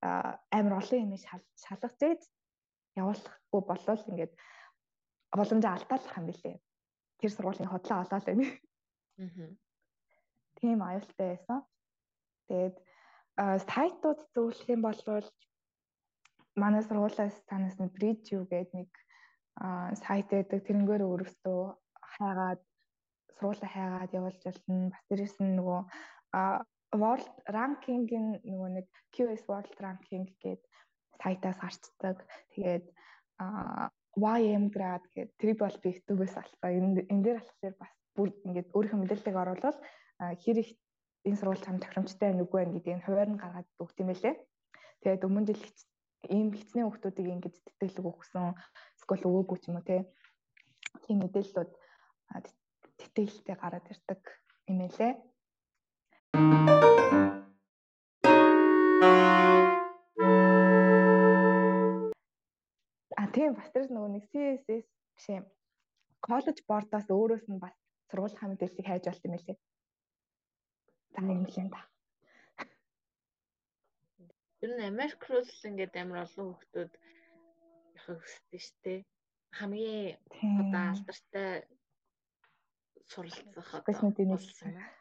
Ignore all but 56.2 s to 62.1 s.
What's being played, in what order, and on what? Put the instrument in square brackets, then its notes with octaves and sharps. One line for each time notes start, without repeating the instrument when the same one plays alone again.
[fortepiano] D#3
D#3
D5
A#4
C5
G2
[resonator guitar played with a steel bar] D#4 G#4 C#5 [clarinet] F#4
[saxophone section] F#3 [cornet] F4
[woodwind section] F#3 E4 A4